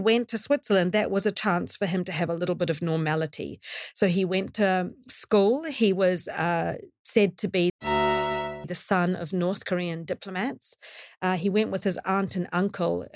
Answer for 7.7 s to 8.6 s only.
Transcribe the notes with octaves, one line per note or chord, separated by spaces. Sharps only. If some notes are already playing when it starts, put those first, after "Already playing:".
D2 F#4 E5 A#5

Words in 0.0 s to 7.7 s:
went to Switzerland, that was a chance for him to have a little bit of normality. So he went to school. He was uh, said to be